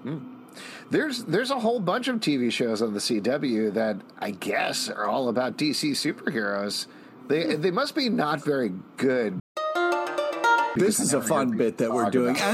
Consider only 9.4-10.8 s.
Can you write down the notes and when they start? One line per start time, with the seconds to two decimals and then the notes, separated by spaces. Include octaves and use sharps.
9.57 D#5
9.75 F4
9.92 D4
10.07 D#3
10.18 D5
10.33 E3
10.44 A#4
10.58 D4